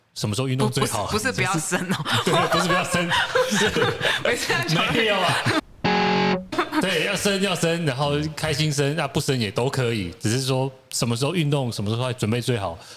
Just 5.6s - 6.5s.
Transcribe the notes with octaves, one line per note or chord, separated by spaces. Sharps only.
F#3 G#4